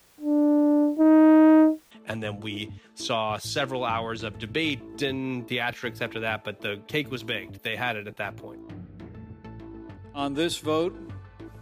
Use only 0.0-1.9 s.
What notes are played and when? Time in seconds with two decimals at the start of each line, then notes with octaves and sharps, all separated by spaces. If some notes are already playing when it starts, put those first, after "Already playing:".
0.21 D4
0.99 D#4